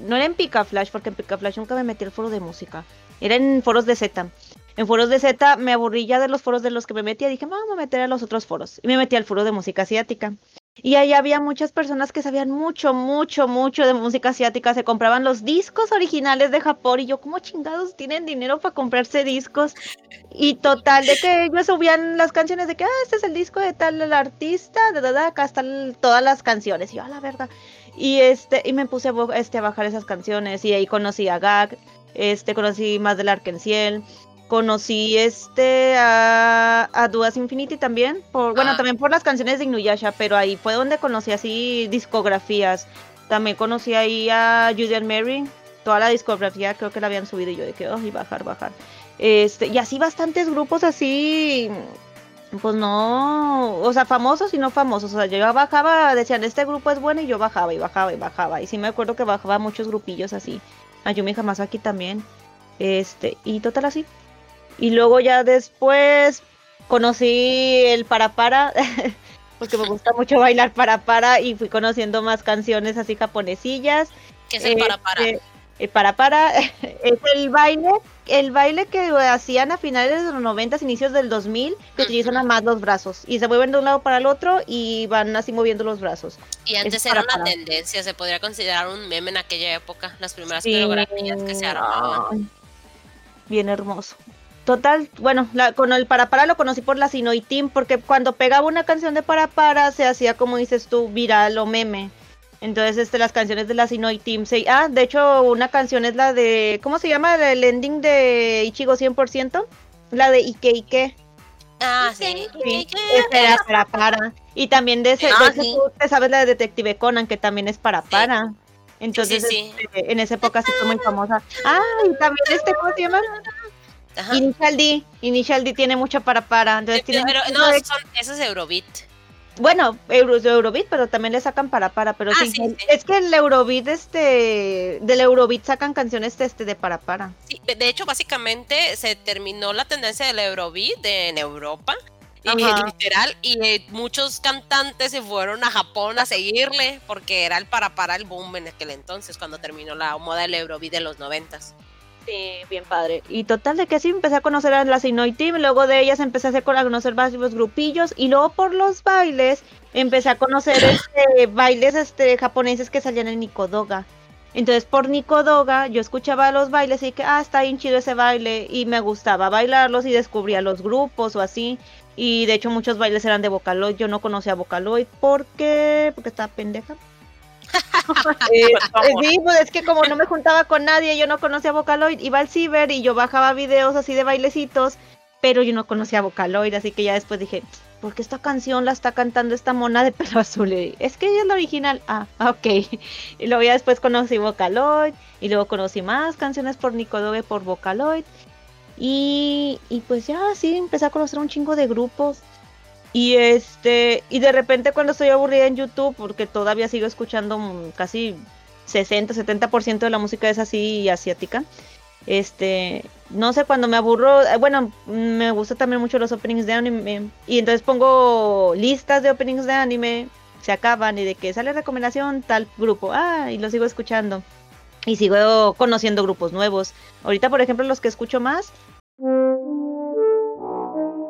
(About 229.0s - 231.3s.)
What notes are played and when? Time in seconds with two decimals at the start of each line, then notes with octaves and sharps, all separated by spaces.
229.22 C4
229.65 D4
230.14 A4
230.58 B1
230.92 D#4